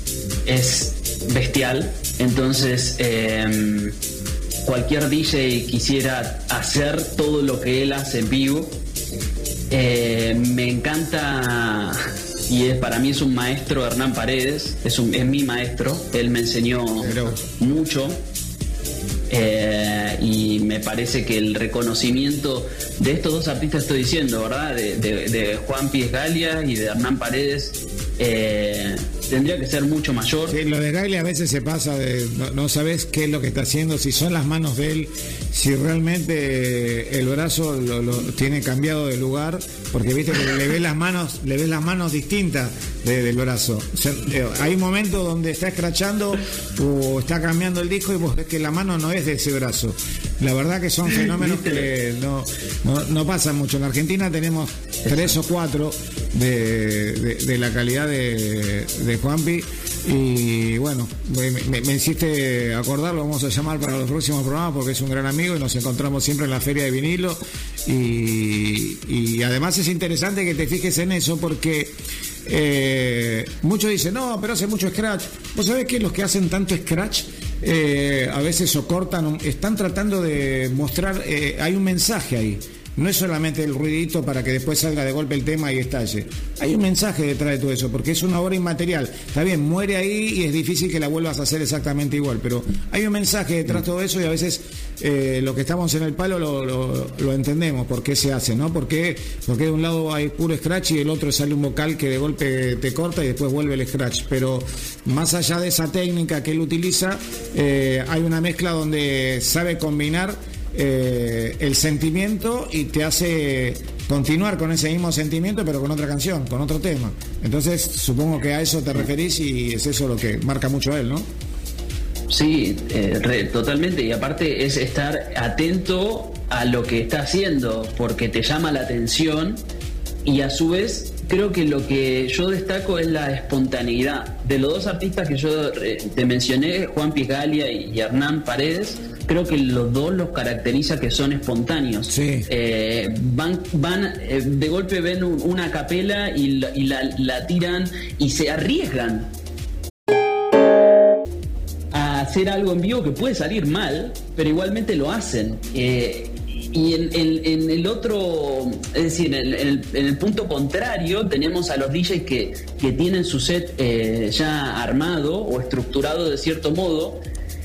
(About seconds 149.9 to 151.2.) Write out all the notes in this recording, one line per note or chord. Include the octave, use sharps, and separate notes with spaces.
G#4 G5
G#3 C#4 G4 A4 D#5